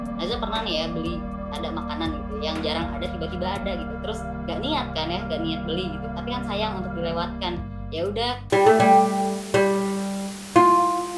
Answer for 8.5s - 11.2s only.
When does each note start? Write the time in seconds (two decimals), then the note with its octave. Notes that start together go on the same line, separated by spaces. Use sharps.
8.52 G3
8.66 A3
8.80 G3
9.54 G3
10.56 F4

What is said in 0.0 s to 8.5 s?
Naza pernah nih ya beli ada makanan gitu yang jarang ada tiba-tiba ada gitu. Terus gak niat kan ya gak niat beli gitu. Tapi kan sayang untuk dilewatkan ya udah